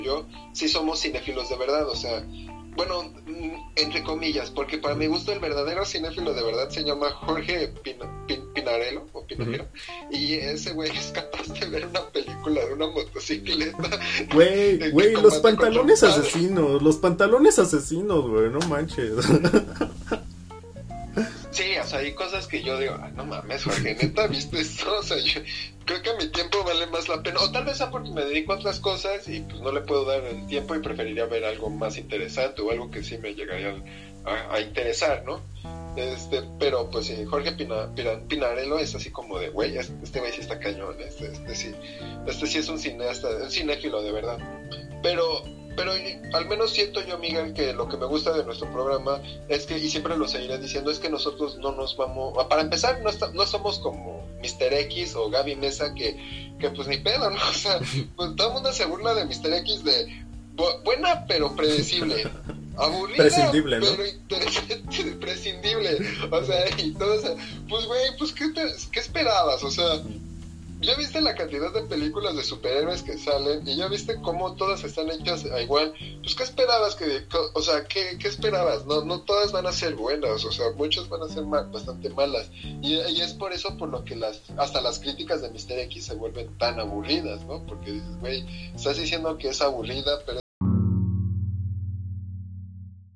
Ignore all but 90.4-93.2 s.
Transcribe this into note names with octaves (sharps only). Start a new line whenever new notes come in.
F#2 A2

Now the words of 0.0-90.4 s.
yo sí somos cinéfilos de verdad, o sea, bueno, mm, entre comillas, porque para mi gusto el verdadero cinéfilo de verdad se llama Jorge Pinarello o Pinarello, y ese güey es capaz de ver una película de una motocicleta. Güey, güey, los pantalones asesinos, los pantalones asesinos, güey, no manches. Sí, o sea, hay cosas que yo digo, no mames, Jorge, neta, ¿viste esto? O sea, yo creo que mi tiempo vale más la pena. O tal vez sea porque me dedico a otras cosas y pues no le puedo dar el tiempo y preferiría ver algo más interesante o algo que sí me llegaría a, interesar, ¿no? Este, pero pues sí, Jorge Pinarello es así como de, güey, este güey sí está cañón, este, este sí, este sí es un cineasta, un cinéfilo de verdad. Pero pero al menos siento yo, Miguel, que lo que me gusta de nuestro programa es que, y siempre lo seguiré diciendo, es que nosotros no nos vamos, para empezar, no, no somos como Mr. X o Gaby Mesa, que, que pues ni pedo, ¿no? O sea, pues todo el mundo se burla de Mr. X de buena pero predecible. Aburrida, prescindible, ¿no? pero prescindible. O sea, y todo, o pues güey, pues ¿qué, ¿qué esperabas? O sea, ya viste la cantidad de películas de superhéroes que salen y ya viste cómo todas están hechas igual. Pues, ¿qué esperabas? que O sea, ¿qué, qué esperabas? No, no todas van a ser buenas, o sea, muchas van a ser bastante malas. Y, es por eso por lo que las hasta las críticas de Mister X se vuelven tan aburridas, ¿no? Porque dices, güey, estás diciendo que es aburrida, pero